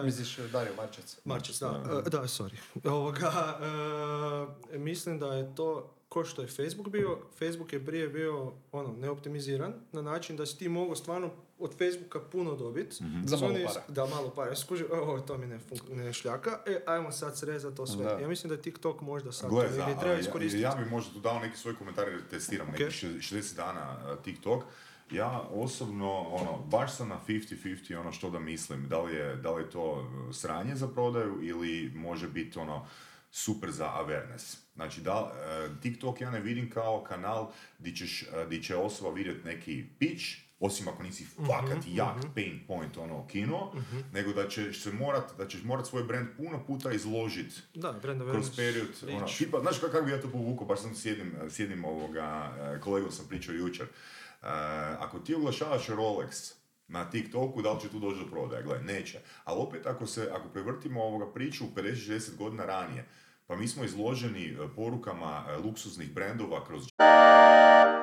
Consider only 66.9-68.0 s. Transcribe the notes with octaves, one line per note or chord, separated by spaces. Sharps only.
A#3 D#4 G4 A#4 D5 F#6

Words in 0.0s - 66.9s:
je... Misliš eh, Dario Marčec? Marčić, da, Da. e, da, sorry. Ovoga, e, mislim da je to ko što je Facebook bio, Facebook je prije bio ono, neoptimiziran na način da si ti mogao stvarno od Facebooka puno dobiti. Za malo para. Da, malo para. Ja skuži, ovo, to mi ne, fun- ne šljaka. E, ajmo sad srezati to sve. Da. Ja mislim da je TikTok možda sad Gle, to ili treba ja, iskoristiti. ja bi možda tu dao neki svoj komentar jer testiram Ok. neki še- 60 dana TikTok. Ja osobno, ono, baš sam na 50-50 ono što da mislim. Da li je, da li je to e, sranje za prodaju ili može biti ono super za awareness. Znači, da, e, TikTok ja ne vidim kao kanal di, ćeš, e, di će osoba vidjeti neki pitch, osim ako nisi fakat jak pain point ono kino, nego da ćeš se morat, da ćeš morat svoj brand puno puta izložiti Da, brand kroz period, ono, tipa, znaš kako bi ja to povukao, baš sam s jednim, s jednim ovoga, e, kolegom sam pričao jučer. E, ako ti oglašavaš Rolex na TikToku, da li će tu doći do prodaje? Gle, neće. Ali opet ako se, ako prevrtimo ovoga priču 50-60 godina ranije, pa mi smo izloženi e, porukama e, luksuznih brendova kroz